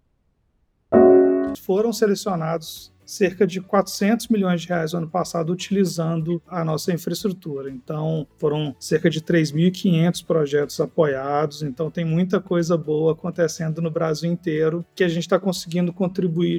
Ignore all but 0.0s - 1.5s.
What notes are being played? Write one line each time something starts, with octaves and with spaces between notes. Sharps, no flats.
G#3 C#4 F#4 C#5 E5